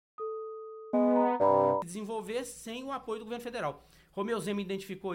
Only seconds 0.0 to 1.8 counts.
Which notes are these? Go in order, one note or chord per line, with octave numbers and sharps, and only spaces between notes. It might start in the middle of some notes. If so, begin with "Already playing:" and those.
A4 D#6
G#3 B3
A#5
G2 C3 D5 A#5 B5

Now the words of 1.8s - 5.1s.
desenvolver sem o apoio do governo federal. Romeu Zema identificou